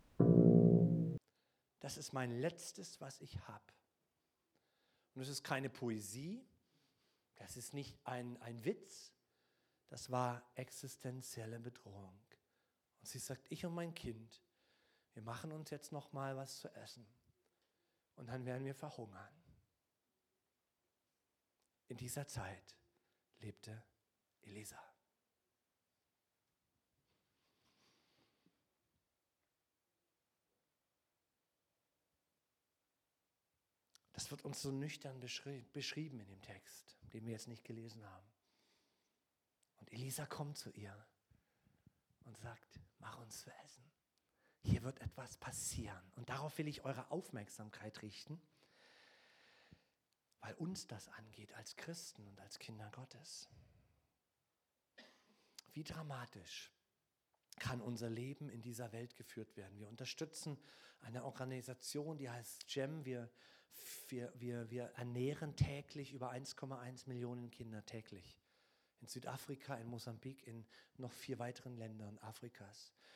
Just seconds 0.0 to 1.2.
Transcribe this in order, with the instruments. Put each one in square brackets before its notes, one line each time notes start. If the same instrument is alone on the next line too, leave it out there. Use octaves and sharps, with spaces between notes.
[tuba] A#1 [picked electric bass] C3 E3 A#3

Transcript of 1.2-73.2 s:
Das ist mein letztes, was ich habe. Und es ist keine Poesie, das ist nicht ein, ein Witz, das war existenzielle Bedrohung. Und sie sagt, ich und mein Kind, wir machen uns jetzt noch mal was zu essen und dann werden wir verhungern. In dieser Zeit lebte Elisa. Das wird uns so nüchtern beschrieben in dem Text, den wir jetzt nicht gelesen haben. Und Elisa kommt zu ihr und sagt, mach uns zu essen. Hier wird etwas passieren. Und darauf will ich eure Aufmerksamkeit richten, weil uns das angeht als Christen und als Kinder Gottes. Wie dramatisch kann unser Leben in dieser Welt geführt werden. Wir unterstützen eine Organisation, die heißt GEM. Wir wir, wir, wir ernähren täglich über 1,1 Millionen Kinder täglich. In Südafrika, in Mosambik, in noch vier weiteren Ländern Afrikas.